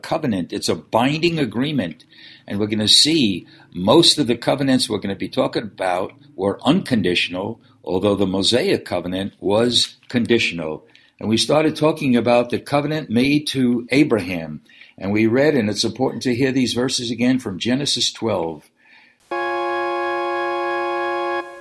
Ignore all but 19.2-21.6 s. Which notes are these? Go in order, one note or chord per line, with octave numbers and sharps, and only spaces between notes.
F4 C#5 G#5